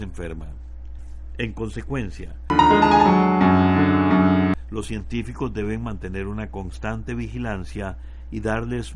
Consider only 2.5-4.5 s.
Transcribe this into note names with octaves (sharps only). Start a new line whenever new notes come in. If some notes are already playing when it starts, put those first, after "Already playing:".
Already playing: D#2 D3 F3 B5
A#5
G#3
A5
G#5
A5
F#3
F#2
D3
F#2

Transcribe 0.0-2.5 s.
enferman. En consecuencia,